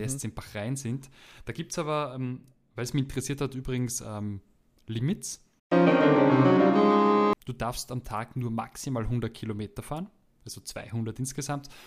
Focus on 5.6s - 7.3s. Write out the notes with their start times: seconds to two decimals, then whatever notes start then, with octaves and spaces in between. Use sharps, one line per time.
5.72 F3 C#4 D#4
5.86 D#3 C4 D4
6.01 D3 C4 D4
6.16 C#3 C#4 D#4
6.30 C3 C#4 D#4
6.45 F#3
6.59 G3 D#4 F4
6.74 G#3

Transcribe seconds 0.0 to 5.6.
Tests in Bachrhein sind. Da gibt es aber, ähm, weil es mich interessiert hat, übrigens ähm, Limits.